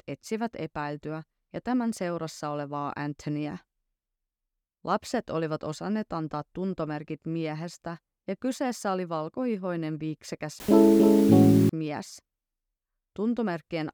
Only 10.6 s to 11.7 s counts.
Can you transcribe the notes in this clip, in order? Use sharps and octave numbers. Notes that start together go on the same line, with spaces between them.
G#3 C#4 E4 A4
G#3 C#4 E4 A4
A2 E3 G#3 C#4 F#4